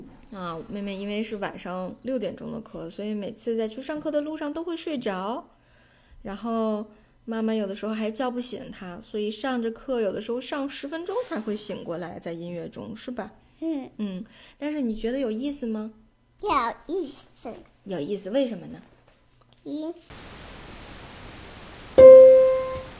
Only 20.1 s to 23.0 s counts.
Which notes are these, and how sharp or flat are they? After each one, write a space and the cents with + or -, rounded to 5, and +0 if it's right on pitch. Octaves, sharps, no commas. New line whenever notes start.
C5 -5